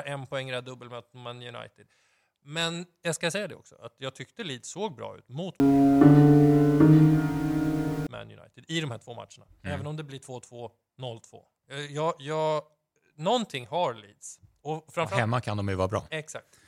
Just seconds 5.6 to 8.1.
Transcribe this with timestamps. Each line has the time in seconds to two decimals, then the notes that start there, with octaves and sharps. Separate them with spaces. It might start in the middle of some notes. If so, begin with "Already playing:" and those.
Already playing: C#3
6.01 D3
6.80 D#3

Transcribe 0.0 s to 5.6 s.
en poäng i det här dubbelmötet med Man United. Men jag ska säga det också, att jag tyckte Leeds såg bra ut mot